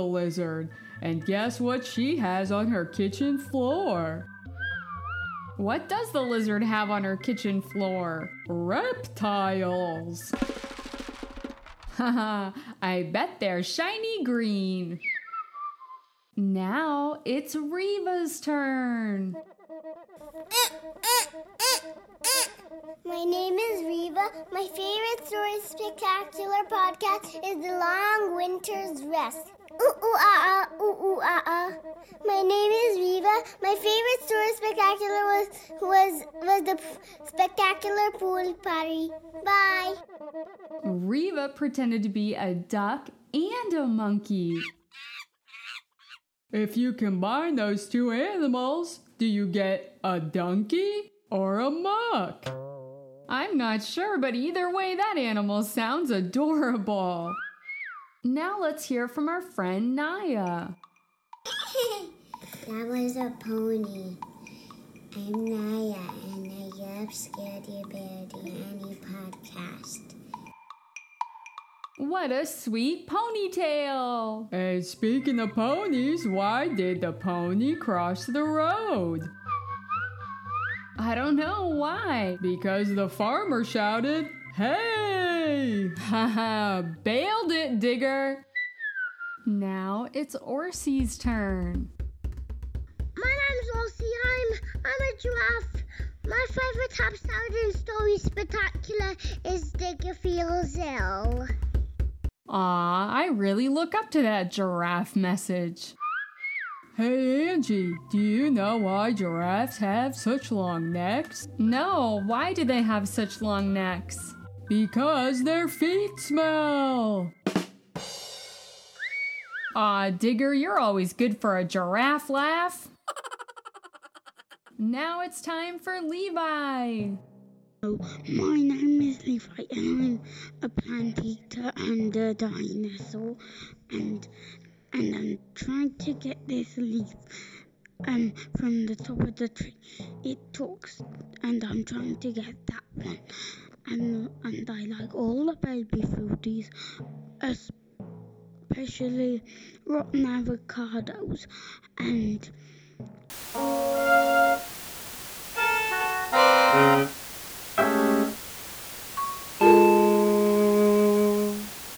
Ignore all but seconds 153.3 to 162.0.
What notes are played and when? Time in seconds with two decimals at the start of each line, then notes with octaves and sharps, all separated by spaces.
153.54 A#3 C#4
153.98 F5
155.57 A4 A#4 A5
155.91 F#4
156.32 C4 B4 C5 D5 F5 A#5
156.72 C#3
157.78 G#3 A3 C#4 G4 E5
159.17 C#6
159.61 G#3 F4 A4 A#4 A5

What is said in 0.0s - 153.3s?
lizard. And guess what she has on her kitchen floor? What does the lizard have on her kitchen floor? Reptiles. Haha, I bet they're shiny green. Now it's Reva's turn. My name is Reba, Viva. My favorite story spectacular podcast is The Long Winter's Rest. Ooh, ooh, ah, ah, ooh, ooh, ah, ah. My name is Viva. My favorite story spectacular was was was the p- spectacular pool party. Bye. Reva pretended to be a duck and a monkey. If you combine those two animals, do you get a donkey or a muck? I'm not sure, but either way, that animal sounds adorable. Now let's hear from our friend Naya. That was a pony. I'm Naya, and I love Scaredy Beardy Any podcast. What a sweet ponytail! And speaking of ponies, why did the pony cross the road? I don't know why. Because the farmer shouted, Hey! Haha, bailed it, digger. Now it's Orsi's turn. My name's Orsi. I'm I'm a giraffe. My favorite top Southern story spectacular is Digger Feels Ill. Aw, I really look up to that giraffe message. Hey Angie, do you know why giraffes have such long necks? No, why do they have such long necks? Because their feet smell! Aw, Digger, you're always good for a giraffe laugh. now it's time for Levi. My name is Levi and I'm a plant eater and a dinosaur and and I'm trying to get this leaf um from the top of the tree. It talks and I'm trying to get that one. And and I like all the baby foodies, especially rotten avocados and